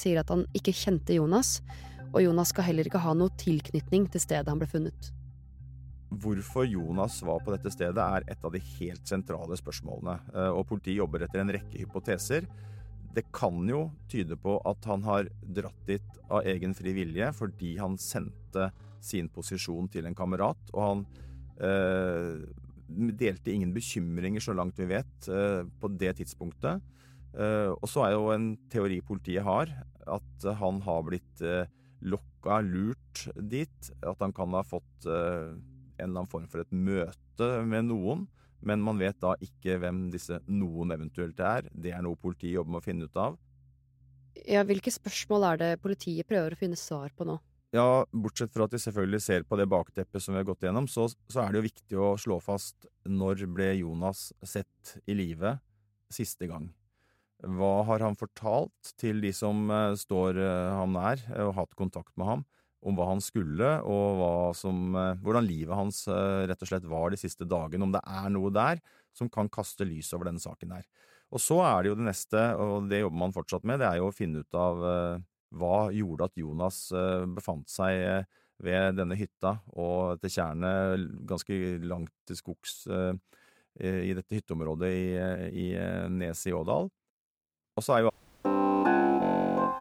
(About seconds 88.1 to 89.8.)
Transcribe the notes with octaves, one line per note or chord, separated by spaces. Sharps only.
G2 C4
C#2 F#5 G#5 A5
F#1
C5